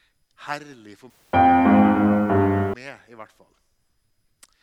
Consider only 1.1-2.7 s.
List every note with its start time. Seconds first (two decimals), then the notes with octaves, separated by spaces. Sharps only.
1.33 F2 G5
1.65 G#2
1.97 G#2
2.30 G2